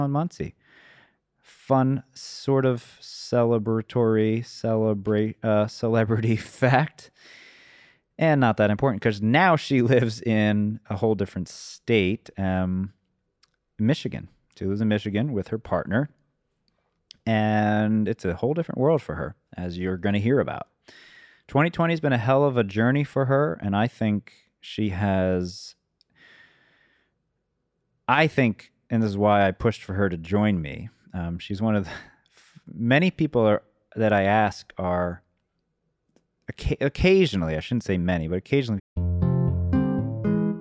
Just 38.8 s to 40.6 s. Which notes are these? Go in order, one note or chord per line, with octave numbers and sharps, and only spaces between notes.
F2
C3 F3
F2
D3 G3 C4
A2
E3 G#3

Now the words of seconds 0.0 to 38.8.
on Muncie fun sort of celebratory celebrate uh, celebrity fact. And not that important because now she lives in a whole different state um, michigan. She lives in michigan with her partner. And it's a whole different world for her as you're going to hear about. 2020 has been a hell of a journey for her and i think she has i think and this is why i pushed for her to join me um, she's one of the many people are, that I ask are occasionally, I shouldn't say many, but occasionally